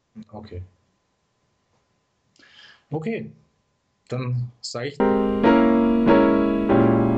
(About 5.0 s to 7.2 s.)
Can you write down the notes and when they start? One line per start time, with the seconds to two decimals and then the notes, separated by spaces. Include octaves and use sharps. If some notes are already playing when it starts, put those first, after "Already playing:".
Already playing: G#3 C4 G4 A#4
5.43 A#3 C#4 E4 A#4
6.06 G#3 C#4 E4 A#4 C#5
6.69 A#2 G#3 C#4 E4 G4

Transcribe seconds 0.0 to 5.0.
Okay. Okay, dann sage ich